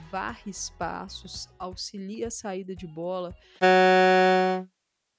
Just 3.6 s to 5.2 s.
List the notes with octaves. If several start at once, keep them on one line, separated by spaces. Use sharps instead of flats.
F#3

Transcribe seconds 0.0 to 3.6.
varre espaços, auxilia a saída de bola.